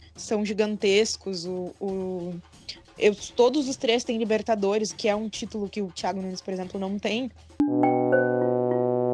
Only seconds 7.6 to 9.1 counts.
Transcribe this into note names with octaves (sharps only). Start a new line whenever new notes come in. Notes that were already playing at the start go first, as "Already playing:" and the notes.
Already playing: D4
B2
G5
C5
F4
F4